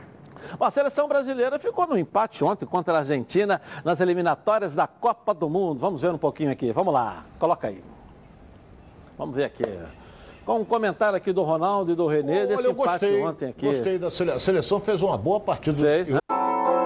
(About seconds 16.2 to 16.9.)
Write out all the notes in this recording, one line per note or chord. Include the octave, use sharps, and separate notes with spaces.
F#3 C4 E4 A4
A4
F#3 C4 E4 C5